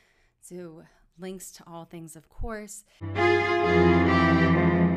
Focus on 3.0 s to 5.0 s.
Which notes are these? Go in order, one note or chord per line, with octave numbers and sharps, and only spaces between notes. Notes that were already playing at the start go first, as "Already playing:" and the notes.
Already playing: G2 E3
F4 G#4
F2 E3 F4 G#4
E4 G4
F3 G#3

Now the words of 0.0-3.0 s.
So, links to all things, of course.